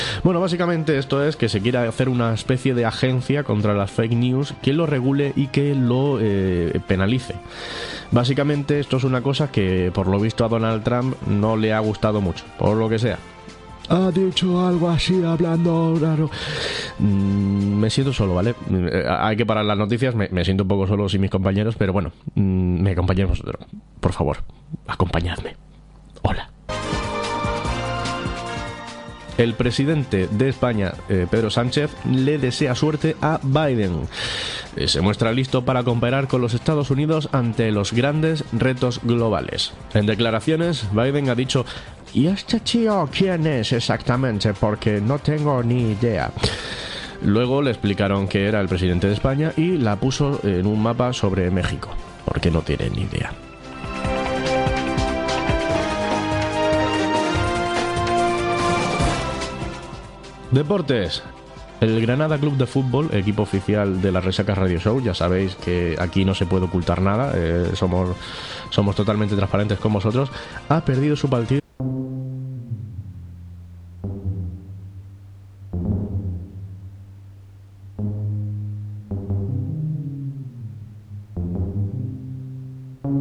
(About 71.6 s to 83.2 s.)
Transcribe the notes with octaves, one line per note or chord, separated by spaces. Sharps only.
C3
A#2
G#2
G2
F2
G2
F2
G2
F2
G#2
G2
F2
G2
G#2
G2
G2
C3
D#3
C#3
C3
A#2
G#2
G2
G#2
F2
G2
G#2
C3
C#3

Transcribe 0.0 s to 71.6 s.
Bueno, básicamente esto es que se quiere hacer una especie de agencia contra las fake news que lo regule y que lo eh, penalice. Básicamente esto es una cosa que por lo visto a Donald Trump no le ha gustado mucho, por lo que sea ha dicho algo así, hablando raro. Mm, me siento solo, ¿vale? Eh, hay que parar las noticias, me, siento un poco solo sin mis compañeros, pero bueno, mm, me acompañáis vosotros. Por favor, acompañadme. Hola. El presidente de España, eh, Pedro Sánchez, le desea suerte a Biden. Eh, se muestra listo para comparar con los Estados Unidos ante los grandes retos globales. En declaraciones, Biden ha dicho ¿Y este tío quién es exactamente? Porque no tengo ni idea. Luego le explicaron que era el presidente de España y la puso en un mapa sobre México, porque no tiene ni idea. Deportes. El Granada Club de Fútbol, equipo oficial de la Resaca Radio Show, ya sabéis que aquí no se puede ocultar nada, eh, somos, somos totalmente transparentes con vosotros, ha perdido su,